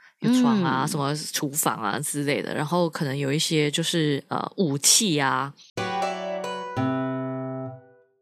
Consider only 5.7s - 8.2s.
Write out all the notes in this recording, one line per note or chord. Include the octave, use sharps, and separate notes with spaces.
F#3 F#4 G4 B4
E4 D5
B4
C3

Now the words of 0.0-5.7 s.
有床啊，嗯什么厨房啊之类的，然后可能有一些就是呃武器啊，